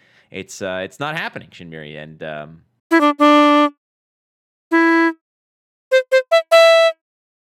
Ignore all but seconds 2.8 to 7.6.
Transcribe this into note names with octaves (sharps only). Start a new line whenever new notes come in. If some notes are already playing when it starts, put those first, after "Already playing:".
E4
D4
D4
E4
C5
C5
E5
E5